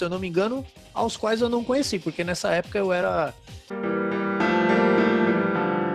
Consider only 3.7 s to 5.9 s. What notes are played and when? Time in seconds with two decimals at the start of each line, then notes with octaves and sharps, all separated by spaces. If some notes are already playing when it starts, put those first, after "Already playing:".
Already playing: G3 A#3
3.83 E3 G3
4.11 E3 G3
4.40 F3 A3
4.69 G3 A#3
4.98 F3 A3
5.27 E3 G3
5.55 D3 F3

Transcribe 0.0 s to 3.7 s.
se eu não me engano, aos quais eu não conheci, porque nessa época eu era